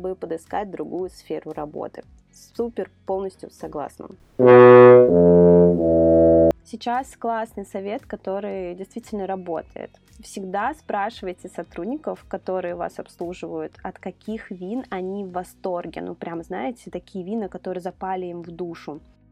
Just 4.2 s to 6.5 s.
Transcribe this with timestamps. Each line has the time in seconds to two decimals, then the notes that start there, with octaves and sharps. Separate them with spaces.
4.40 B2
5.08 F2
5.75 E2